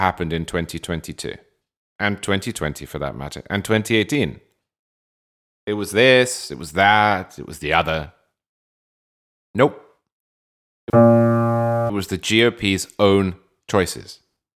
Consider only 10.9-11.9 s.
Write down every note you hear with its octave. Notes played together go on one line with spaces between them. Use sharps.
A#2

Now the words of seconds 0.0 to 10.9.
happened in 2022 and 2020 for that matter, and 2018. It was this, it was that, it was the other. Nope. It